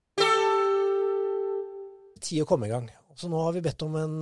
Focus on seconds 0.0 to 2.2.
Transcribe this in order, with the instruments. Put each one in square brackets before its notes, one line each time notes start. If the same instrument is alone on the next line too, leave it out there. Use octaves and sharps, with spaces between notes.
[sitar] G4 A4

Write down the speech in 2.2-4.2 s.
det tid å komme i gang. Så nå har vi bedt om en,